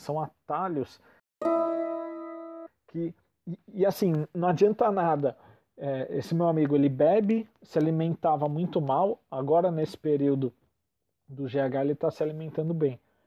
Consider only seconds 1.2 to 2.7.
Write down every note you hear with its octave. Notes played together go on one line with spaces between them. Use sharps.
E4 D#5